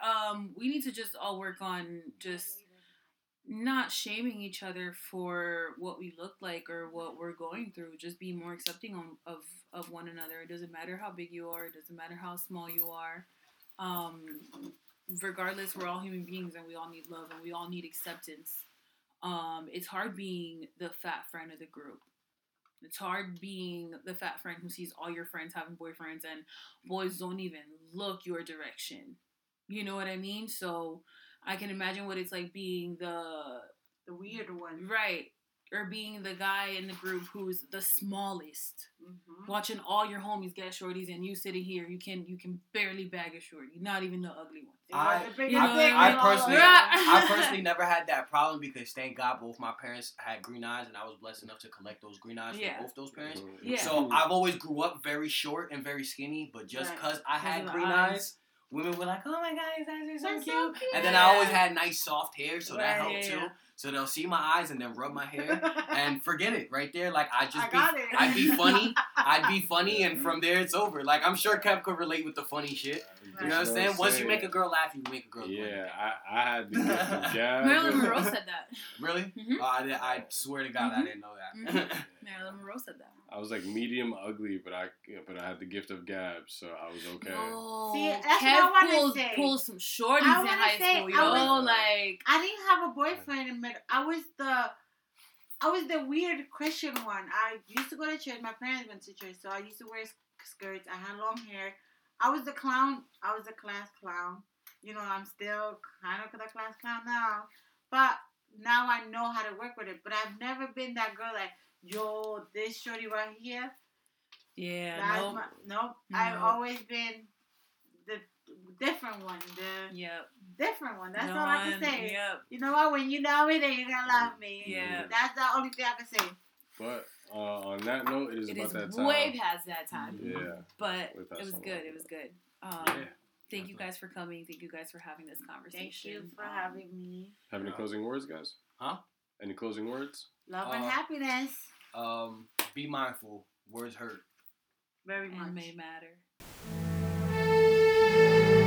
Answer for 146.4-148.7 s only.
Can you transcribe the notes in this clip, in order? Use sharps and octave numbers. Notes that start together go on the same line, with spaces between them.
F#2 E3 A3
A4
A1 A2 E3 G3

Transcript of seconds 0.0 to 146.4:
Um, we need to just all work on just not shaming each other for what we look like or what we're going through. Just be more accepting on, of of one another. It doesn't matter how big you are. It doesn't matter how small you are. Um, regardless, we're all human beings and we all need love and we all need acceptance. Um, it's hard being the fat friend of the group. It's hard being the fat friend who sees all your friends having boyfriends and boys don't even look your direction. You know what I mean? So I can imagine what it's like being the The weird one. right or being the guy in the group who's the smallest. Mm-hmm. Watching all your homies get shorties and you sitting here, you can you can barely bag a shorty, not even the ugly one. I- You know what I I, mean? I personally, I personally never had that problem because thank God both my parents had green eyes, and I was blessed enough to collect those green eyes Yeah. from both those parents. Yeah. So I've always grew up very short and very skinny, but just Right. cause I had green eyes. eyes, women were like, "Oh my God, his eyes are so cute." so cute. And then I always had nice soft hair, so that helped yeah, too. yeah. So they'll see my eyes and then rub my hair and forget it right there. Like I just I be, got it. I'd be funny, I'd be funny, and from there it's over. Like I'm sure Kev could relate with the funny shit. You know what I'm saying? Once you make a girl laugh, you make a girl. laugh. Yeah, I, I had the gift of gab. Marilyn Monroe said that. Really? Mhm. Oh, I, di- I swear to God, I Mhm. didn't know that. Mhm. Marilyn Monroe said that. I was like medium ugly, but I but I had the gift of gab, so I was okay. No, See, that's Kev what I wanna pulled, say. pulled some shorties I in high say, school, I yo. was- like, I didn't have a boyfriend in I was the, I was the weird Christian one. I used to go to church. My parents went to church, so I used to wear skirts. I had long hair. I was the clown. I was the class clown. You know, I'm still kind of the class clown now, but now I know how to work with it. But I've never been that girl like, yo, this shorty right here. yeah, That's nope. my, nope. I've always been the different one. The Yep. Different one. That's no all I can say. Yep. You know what? When you know me, then you're gonna love me. Yeah. That's the only thing I can say. But uh, on that note, it is It about is that time. way past that time. Yeah. But it was good. time. It was good. Um, Yeah. Thank you guys for coming. Thank you guys for having this conversation. Thank you for Um, having me. Have any closing words, guys? Huh? Any closing words? Love and Uh, happiness. Um, be mindful. Words hurt. Very much. And may matter.